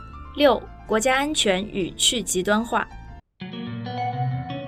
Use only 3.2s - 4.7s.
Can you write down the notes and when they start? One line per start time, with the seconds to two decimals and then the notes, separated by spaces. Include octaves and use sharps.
3.41 F#3
3.53 A#3
3.67 A#2
3.86 B3
3.98 F#5
4.13 C3
4.31 E2
4.50 C#4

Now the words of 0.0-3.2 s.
六、国家安全与去极端化；